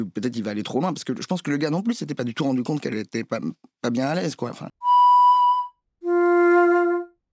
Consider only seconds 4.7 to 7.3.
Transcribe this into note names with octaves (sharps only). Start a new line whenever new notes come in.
B5
F4